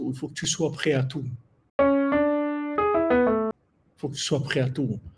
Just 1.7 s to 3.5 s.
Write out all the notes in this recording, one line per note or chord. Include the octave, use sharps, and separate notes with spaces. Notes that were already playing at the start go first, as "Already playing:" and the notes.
C#4
D4
G#4
E4
B3
A3